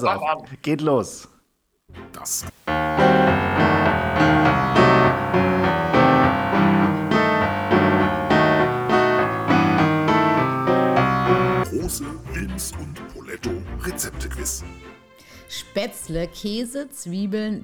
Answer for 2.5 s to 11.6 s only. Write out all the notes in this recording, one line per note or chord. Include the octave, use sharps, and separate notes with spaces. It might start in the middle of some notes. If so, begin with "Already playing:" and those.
D#2
D#3 G3 C4 F#4
F#1
E2 D#3 A3
E1
D#2 D#3
C2
C3 F#3 A3 D#4
G1
F#2 F#3
E2
C3 D#3 A3 C4
G1
G2 E3 G3
D#3
A3 D#4 A4
G1
G2 D#3 F#3 A3
D#2
D#3 A3 D#4 F#4
B2
A3 D#4 F#4
A1
G2 E3 B3
D#3
A3 E4 A4
C3
F#3 C4 D#4
C2
B2 F#3